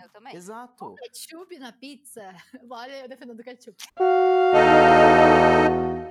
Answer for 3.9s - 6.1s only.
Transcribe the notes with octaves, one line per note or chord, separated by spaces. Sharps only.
F#4 F5
E2 D#4 A4 D#5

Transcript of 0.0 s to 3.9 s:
Eu também. Exato! Ketchup na pizza. Olha, eu defendendo o ketchup.